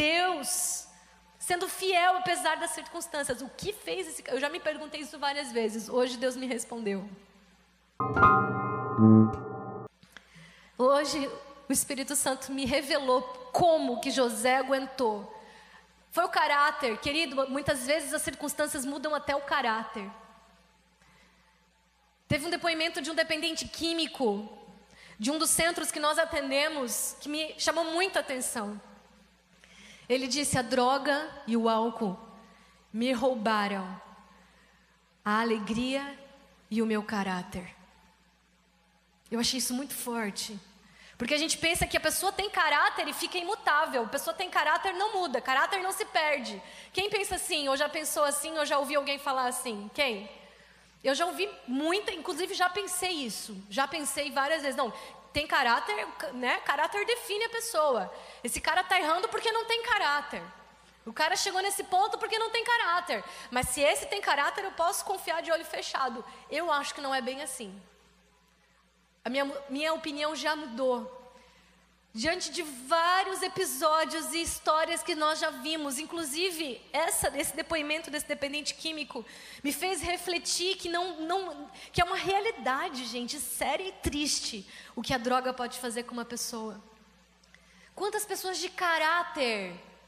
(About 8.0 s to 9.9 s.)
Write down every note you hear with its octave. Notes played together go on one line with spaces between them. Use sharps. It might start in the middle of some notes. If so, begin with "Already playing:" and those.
Already playing: C6 D#6
F6
C6 D#6
A2